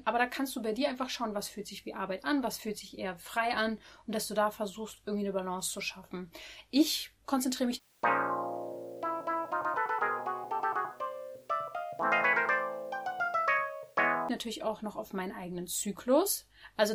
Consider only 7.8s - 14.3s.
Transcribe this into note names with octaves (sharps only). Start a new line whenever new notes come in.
A#2 F3 G#3 C#4 D#4
E4
E4
D#4 F4
D#4 F4
A4 B4
A4 B4
B2 G#3 C4 G#4 A#4
F#4 G#4
G4 A4
G4 A4
F#4 G#4
C5 D5
D5 E5
D#5 F5
E3 A3 C4
D#5 F5
B4 C#5
A#4 C5
C5 D5
G5
F#5
F5
E5
C#5 D#5
E3 G#3 B3 C#5 D#5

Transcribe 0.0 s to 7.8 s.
Aber da kannst du bei dir einfach schauen, was fühlt sich wie Arbeit an, was fühlt sich eher frei an und dass du da versuchst, irgendwie eine Balance zu schaffen. Ich konzentriere mich